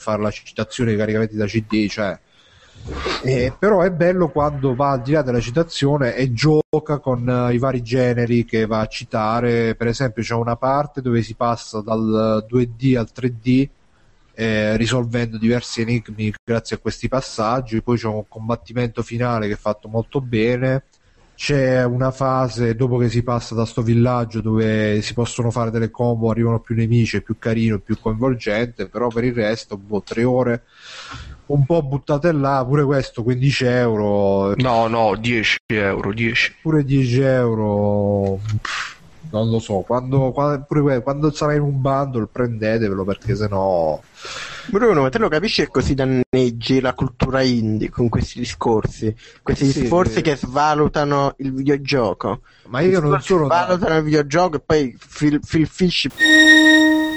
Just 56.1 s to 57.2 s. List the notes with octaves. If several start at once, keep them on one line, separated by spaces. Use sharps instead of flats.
D#4 A#6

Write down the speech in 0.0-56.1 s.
fare la citazione dei caricamenti da CD, cioè. Eh, però è bello quando va al di là della citazione e gioca con eh, i vari generi che va a citare. Per esempio, c'è una parte dove si passa dal 2D al 3D eh, risolvendo diversi enigmi grazie a questi passaggi. Poi c'è un combattimento finale che è fatto molto bene c'è una fase dopo che si passa da sto villaggio dove si possono fare delle combo, arrivano più nemici, è più carino, più coinvolgente, però per il resto, boh, tre ore un po' buttate là, pure questo 15 euro, No, no, 10 euro, 10. pure 10 euro. pff, non lo so. Quando, quando, pure, quando sarà in un bundle, prendetevelo perché sennò. Bruno, ma te lo capisci che così danneggi la cultura indie con questi discorsi? Questi Sì. discorsi che svalutano il videogioco. Ma io non sono. da- Svalutano il videogioco e poi Phil, Phil Fish